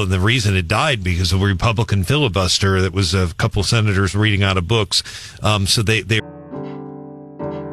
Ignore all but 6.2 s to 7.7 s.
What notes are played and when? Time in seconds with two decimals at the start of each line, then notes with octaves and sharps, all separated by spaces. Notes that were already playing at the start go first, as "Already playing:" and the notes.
Already playing: E2 D3 F3
6.51 D3 G3 C4
7.39 E2 D3 G3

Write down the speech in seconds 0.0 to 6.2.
and the reason it died because of a Republican filibuster that was a couple senators reading out of books. Um, so they, they